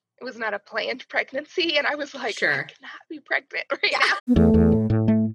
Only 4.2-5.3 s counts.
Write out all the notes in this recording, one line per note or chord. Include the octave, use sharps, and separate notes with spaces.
B3
E2 A3
E2
A2
A2
A3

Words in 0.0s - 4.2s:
it was not a planned pregnancy and i was like Sure. i cannot be pregnant right Yeah. now.